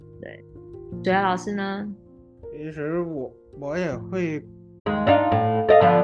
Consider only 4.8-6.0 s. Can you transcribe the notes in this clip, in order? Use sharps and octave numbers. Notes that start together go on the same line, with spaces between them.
D#2 G#3
D4 D#4 F4
A2
A4 D#5 F5
D3 F3 B3